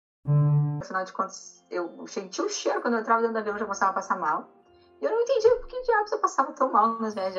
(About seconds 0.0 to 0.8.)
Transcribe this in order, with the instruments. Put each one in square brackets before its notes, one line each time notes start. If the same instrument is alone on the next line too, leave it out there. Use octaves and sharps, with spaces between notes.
[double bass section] D3